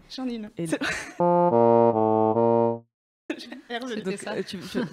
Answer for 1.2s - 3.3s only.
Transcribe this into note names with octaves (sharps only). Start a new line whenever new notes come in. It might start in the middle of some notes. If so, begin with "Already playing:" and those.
Already playing: F3
A#2
A2
A#2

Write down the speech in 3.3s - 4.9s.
Hervé. Donc, tu- tu-